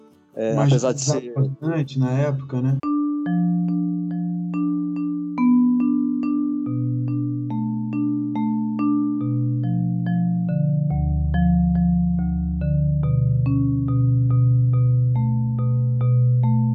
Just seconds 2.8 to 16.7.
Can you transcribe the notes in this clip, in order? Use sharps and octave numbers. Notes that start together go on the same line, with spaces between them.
D4
F3
D4
F3
D4
D4
B3
D4
D4
B2
D4
A3
D4
A3
D4
B2
F3
F3
D3
D2
F3
F3
D2
D3
B2
C#4
B2
B2
B2
A3
B2
B2
A3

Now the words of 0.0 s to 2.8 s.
É, apesar de ser importante na época, né?